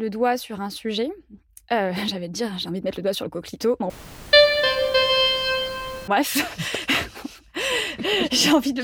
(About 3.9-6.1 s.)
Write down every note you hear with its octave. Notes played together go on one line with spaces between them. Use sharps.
D5
C5
C5